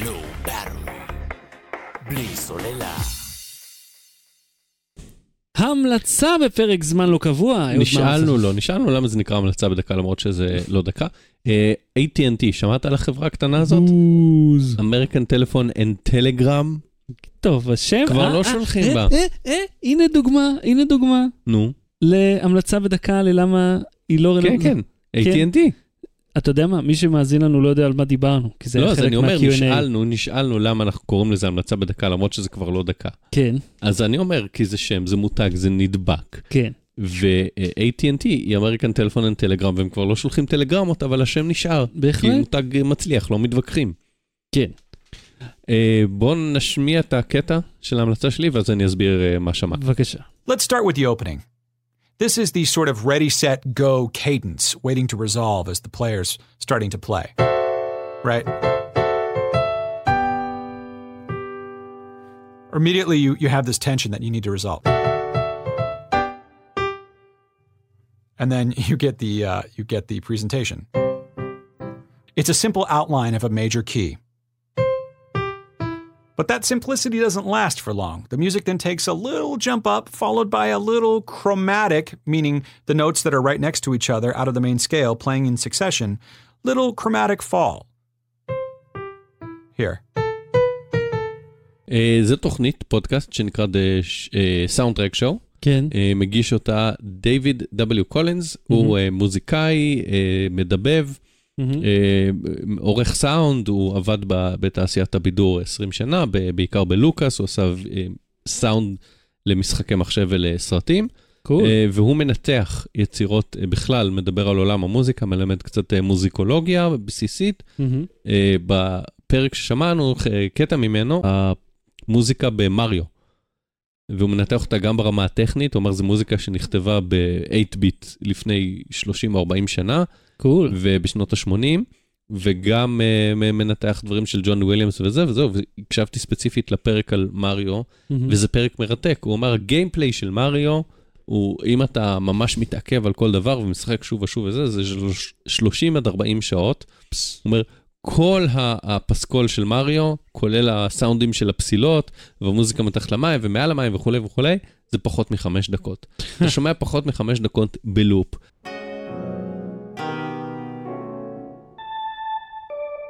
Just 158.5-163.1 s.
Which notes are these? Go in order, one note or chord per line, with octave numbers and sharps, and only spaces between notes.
G#3 C#4 F#4 D#5
F#2 B2 F3 F#3
B2 D#3 B3 G4 F#5
A3 C#4 F4 F#4
A5
D5